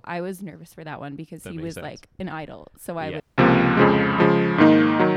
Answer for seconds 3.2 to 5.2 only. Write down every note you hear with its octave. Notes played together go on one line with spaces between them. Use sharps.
C#2 C3 F3 A#3
F2 C#3 F3 G#3
C#3 F3 G#3
G#2 D#3 A#3 D#4
D#3 F#3